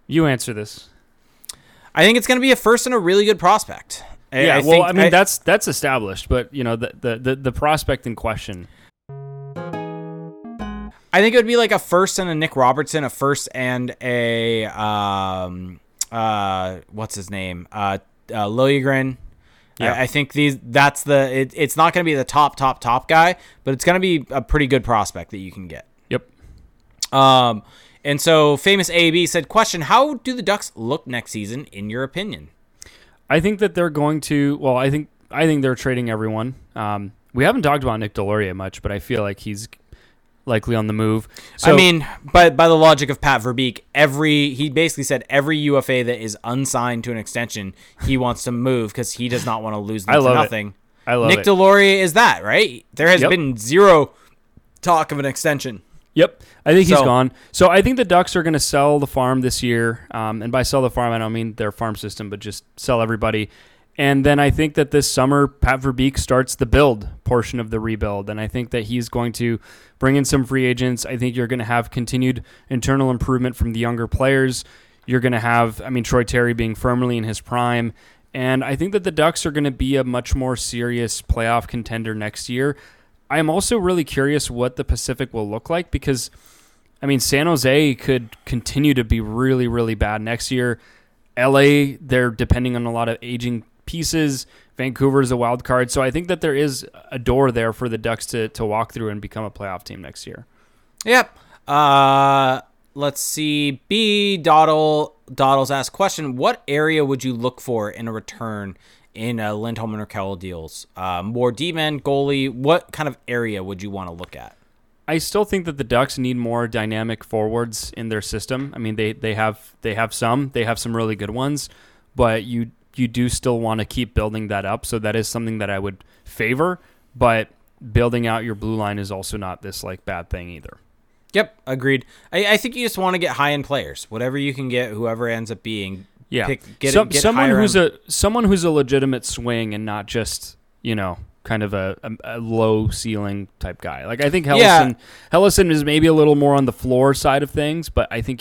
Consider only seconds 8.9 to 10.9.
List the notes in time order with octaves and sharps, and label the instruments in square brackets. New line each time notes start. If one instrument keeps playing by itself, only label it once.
[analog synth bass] C#3
[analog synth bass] E3 [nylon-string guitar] F3 G#4
[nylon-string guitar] D#4 G#4
[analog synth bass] A#3
[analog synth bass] A1 [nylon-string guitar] G#3 F#5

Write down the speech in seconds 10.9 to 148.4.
I think it would be like a first and a Nick Robertson, a first and a um uh what's his name uh, uh Liljegren. Yeah. I, I think these that's the it, it's not going to be the top top top guy, but it's going to be a pretty good prospect that you can get. Yep. Um, and so famous AB said, "Question: How do the Ducks look next season, in your opinion?" I think that they're going to. Well, I think I think they're trading everyone. Um, we haven't talked about Nick Deslauriers much, but I feel like he's likely on the move. So, I mean, by by the logic of Pat Verbeek, every he basically said every UFA that is unsigned to an extension, he wants to move because he does not want to lose them I to love it. nothing. I love Nick it. Deslauriers is that right? There has Yep. been zero talk of an extension. Yep, I think he's So- gone. So I think the Ducks are going to sell the farm this year, um, and by sell the farm, I don't mean their farm system, but just sell everybody. And then I think that this summer, Pat Verbeek starts the build portion of the rebuild, and I think that he's going to bring in some free agents. I think you're going to have continued internal improvement from the younger players. You're going to have, I mean, Troy Terry being firmly in his prime, and I think that the Ducks are going to be a much more serious playoff contender next year. I'm also really curious what the Pacific will look like because, I mean, San Jose could continue to be really, really bad next year. LA, they're depending on a lot of aging pieces. Vancouver is a wild card. So I think that there is a door there for the Ducks to, to walk through and become a playoff team next year. Yep. Uh, let's see. B Doddle Doddles asked question: What area would you look for in a return in uh, Lindholm and Rakell deals? Uh, more D-man, goalie. What kind of area would you want to look at? I still think that the Ducks need more dynamic forwards in their system. I mean, they they have they have some, they have some really good ones, but you you do still want to keep building that up. So that is something that I would favor, but building out your blue line is also not this like bad thing either. Yep, agreed. I, I think you just want to get high end players, whatever you can get, whoever ends up being. Yeah, pick, get, Some, get someone who's end- a someone who's a legitimate swing and not just you know kind of a, a, a low ceiling type guy. Like I think Yeah. Helleson Helleson is maybe a little more on the floor side of things, but I think